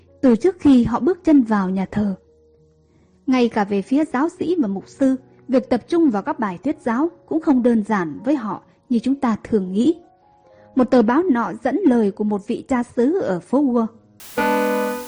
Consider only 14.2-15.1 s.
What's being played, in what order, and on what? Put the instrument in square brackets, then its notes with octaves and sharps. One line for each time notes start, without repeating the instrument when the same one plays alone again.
[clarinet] G#3 [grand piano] B3 [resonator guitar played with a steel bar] D4 [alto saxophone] B4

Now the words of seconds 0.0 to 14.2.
từ trước khi họ bước chân vào nhà thờ. Ngay cả về phía giáo sĩ và mục sư, việc tập trung vào các bài thuyết giáo cũng không đơn giản với họ như chúng ta thường nghĩ. Một tờ báo nọ dẫn lời của một vị cha xứ ở phố Wall